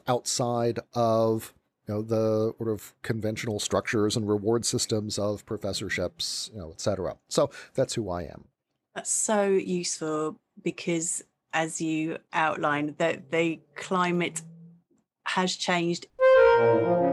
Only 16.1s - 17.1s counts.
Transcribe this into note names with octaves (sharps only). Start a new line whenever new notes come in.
C5
A#4
A#2
A2
F3
C#3